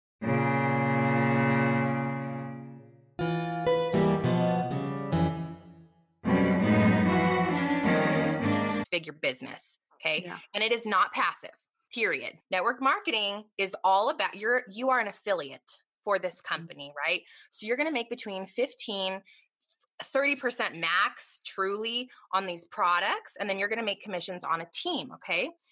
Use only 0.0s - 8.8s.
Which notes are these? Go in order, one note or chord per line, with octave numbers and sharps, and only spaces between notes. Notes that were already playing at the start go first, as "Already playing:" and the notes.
A#2 C#3
E3 F4
B4
D#2 G#2 E3 G3 A#3 G4
B2 F3 B3
C#3 G3
F2 E3 C#4
F2 B2 F#3 G3 C#4
F#2 A2 G#3 B3 D#4
E3 F3 F#4
C#4 D4
F2 D#3 G3 A#3 C#4
G#2 A#3 D4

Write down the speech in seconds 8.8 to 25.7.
figure business. Okay. Yeah. And it is not passive, period. Network marketing is all about you're, you are an affiliate for this mm-hmm. company, right? So you're going to make between 15 30% max truly on these products and then you're going to make commissions on a team, okay?